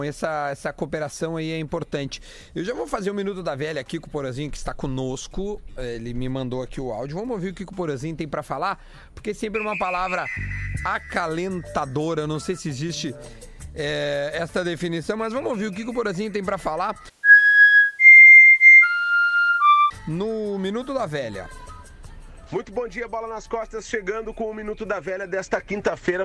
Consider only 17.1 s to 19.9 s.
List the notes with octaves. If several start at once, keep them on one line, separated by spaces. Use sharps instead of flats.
G#6
C7
C7
F6
D6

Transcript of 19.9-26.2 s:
no Minuto da Velha. Muito bom dia, bola nas costas, chegando com o Minuto da Velha desta quinta-feira.